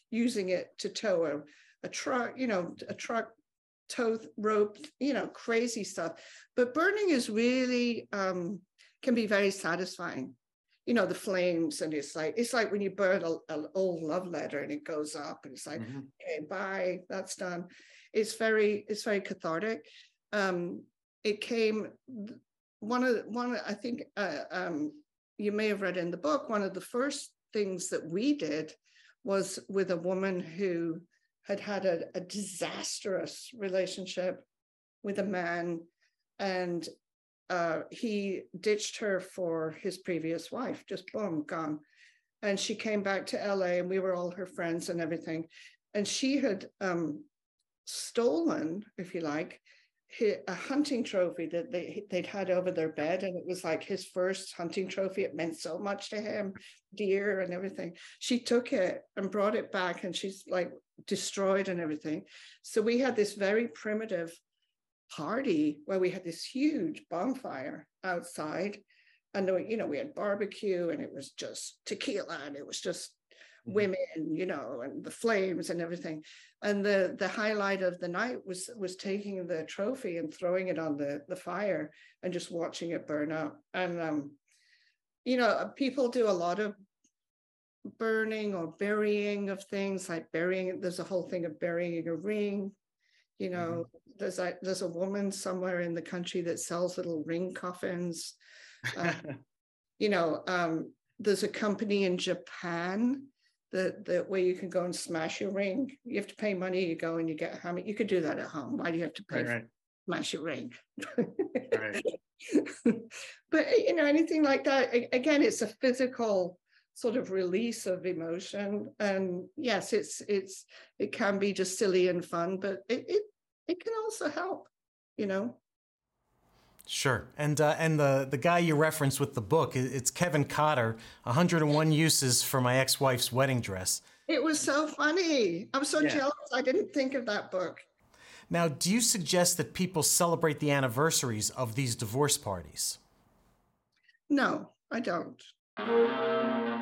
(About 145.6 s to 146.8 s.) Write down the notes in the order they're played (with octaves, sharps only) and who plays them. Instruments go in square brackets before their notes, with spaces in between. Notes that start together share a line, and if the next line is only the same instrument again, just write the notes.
[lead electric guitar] G#2
[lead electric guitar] A#2 [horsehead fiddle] A#4
[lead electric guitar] C3
C3
A#2
A#2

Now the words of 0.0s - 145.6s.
using it to tow a, a truck you know a truck tow rope you know crazy stuff. But burning is really um, can be very satisfying you know the flames and it's like it's like when you burn an old love letter and it goes up and it's like mm-hmm. okay bye that's done it's very it's very cathartic um it came one of the, one i think uh, um you may have read in the book one of the first things that we did was with a woman who had had a, a disastrous relationship with a man and uh, he ditched her for his previous wife, just boom, gone. And she came back to LA, and we were all her friends and everything. And she had um, stolen, if you like, a hunting trophy that they they'd had over their bed, and it was like his first hunting trophy. It meant so much to him, deer and everything. She took it and brought it back, and she's like destroyed and everything. So we had this very primitive party where we had this huge bonfire outside. And you know, we had barbecue and it was just tequila and it was just mm-hmm. women, you know, and the flames and everything. And the the highlight of the night was was taking the trophy and throwing it on the, the fire and just watching it burn up. And um, you know, people do a lot of burning or burying of things like burying there's a whole thing of burying a ring you know, mm-hmm. there's a there's a woman somewhere in the country that sells little ring coffins. Uh, you know, um, there's a company in Japan that that where you can go and smash your ring. You have to pay money. You go and you get a hammer. You could do that at home. Why do you have to pay right, right. smash your ring? right. but you know, anything like that. Again, it's a physical sort of release of emotion and yes it's it's it can be just silly and fun but it it, it can also help you know Sure, and uh, and the the guy you referenced with the book, it's Kevin Cotter, 101 uses for my ex-wife's wedding dress. It was so funny. I'm so yeah. jealous. I didn't think of that book. Now, do you suggest that people celebrate the anniversaries of these divorce parties? No, I don't.